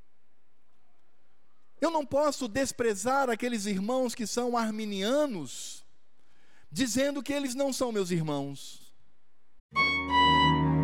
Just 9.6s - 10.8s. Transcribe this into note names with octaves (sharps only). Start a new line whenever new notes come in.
D#2 D#3 F#3 A#3 C#4 C#6
B5